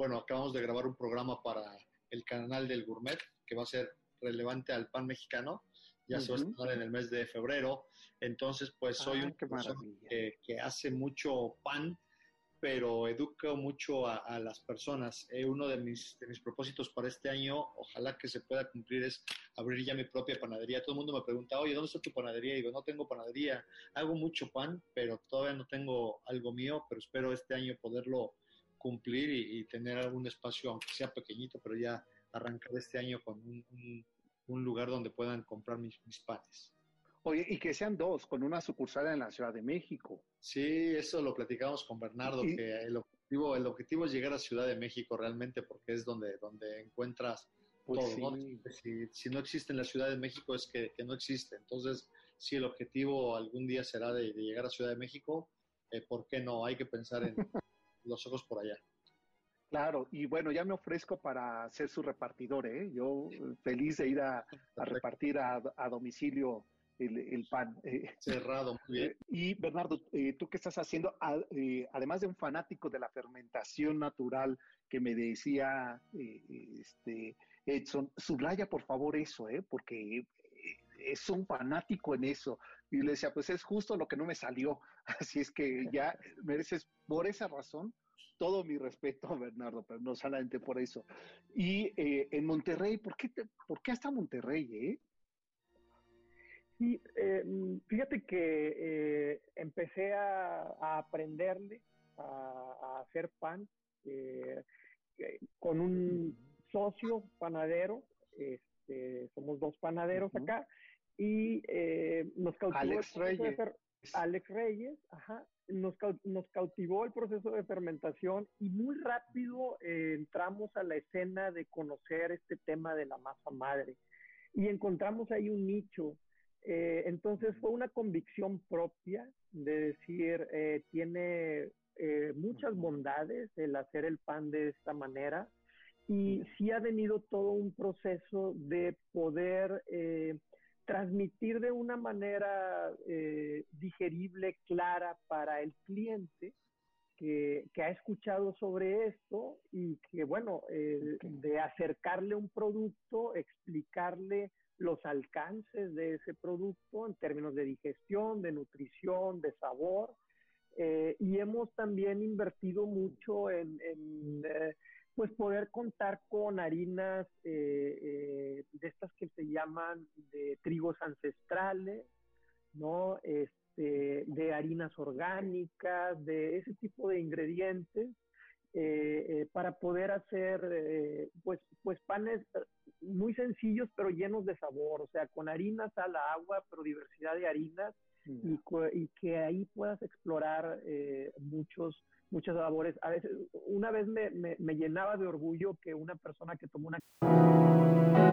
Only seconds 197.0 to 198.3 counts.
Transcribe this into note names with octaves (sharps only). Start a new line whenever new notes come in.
C#3 E3 F3 A#3 D#4 F#4
G#3 C#4 F#4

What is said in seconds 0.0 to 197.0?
bueno, acabamos de grabar un programa para el canal del Gourmet, que va a ser relevante al pan mexicano. Ya se va a estrenar en el mes de febrero. Entonces, pues soy ah, un que, que, hace mucho pan, pero educo mucho a, las personas. Eh, uno de mis, de mis propósitos para este año, ojalá que se pueda cumplir, es abrir ya mi propia panadería. Todo el mundo me pregunta, oye, ¿dónde está tu panadería? Y digo, no tengo panadería. Hago mucho pan, pero todavía no tengo algo mío, pero espero este año poderlo cumplir y, tener algún espacio, aunque sea pequeñito, pero ya arrancar este año con un, un, lugar donde puedan comprar mis, mis, panes. Oye, y que sean dos, con una sucursal en la Ciudad de México. Sí, eso lo platicamos con Bernardo, que el objetivo, el objetivo es llegar a Ciudad de México realmente, porque es donde, donde encuentras pues todo. Si, si, no existe en la Ciudad de México es que, que, no existe. Entonces, sí, el objetivo algún día será de, de llegar a Ciudad de México eh, ¿por qué no? Hay que pensar en los ojos por allá. Claro, y bueno, ya me ofrezco para ser su repartidor, ¿eh? Yo feliz de ir a, repartir a, domicilio el, pan. Eh. Cerrado, muy bien. Y Bernardo, eh, ¿tú qué estás haciendo? además de un fanático de la fermentación natural que me decía este, Edson, subraya por favor eso, ¿eh? Porque es un fanático en eso. Y le decía, pues es justo lo que no me salió. Así es que ya mereces, por esa razón, todo mi respeto, Bernardo, pero no solamente por eso. Y eh, en Monterrey, ¿por qué, ¿por qué hasta Monterrey? Eh? Sí, eh, fíjate que eh, empecé a, aprenderle a, hacer pan con un socio panadero, este, somos dos panaderos acá, y nos cautivó Alex Reyes. Alex Reyes, ajá, nos, nos, cautivó el proceso de fermentación y muy rápido eh, entramos a la escena de conocer este tema de la masa madre y encontramos ahí un nicho. Eh, entonces fue una convicción propia de decir, eh, tiene muchas bondades el hacer el pan de esta manera y sí ha venido todo un proceso de poder transmitir de una manera eh, digerible, clara para el cliente que, ha escuchado sobre esto y que, bueno, de acercarle un producto, explicarle los alcances de ese producto en términos de digestión, de nutrición, de sabor. Eh, y hemos también invertido mucho en, eh, pues poder contar con harinas eh, eh, de estas que se llaman de trigos ancestrales, ¿no? Este, de harinas orgánicas, de ese tipo de ingredientes, eh, para poder hacer pues, pues panes muy sencillos pero llenos de sabor, o sea, con harinas, sal, agua, pero diversidad de harinas y, y, que ahí puedas explorar muchos muchas labores. A veces, una vez me, me, llenaba de orgullo que una persona que tomó una